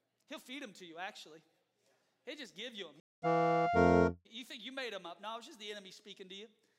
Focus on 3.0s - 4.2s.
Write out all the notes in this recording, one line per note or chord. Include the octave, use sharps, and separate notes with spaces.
E3 F5
F2 A3 A#4